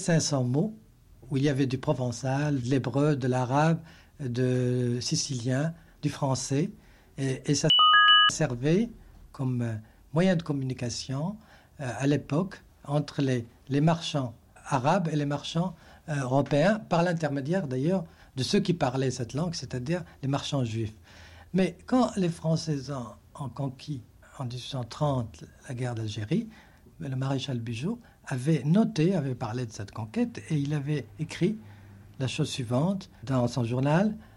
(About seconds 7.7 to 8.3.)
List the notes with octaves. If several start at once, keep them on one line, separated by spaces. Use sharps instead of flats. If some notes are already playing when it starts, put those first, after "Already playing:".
Already playing: F#7
D#6
G#6
F#7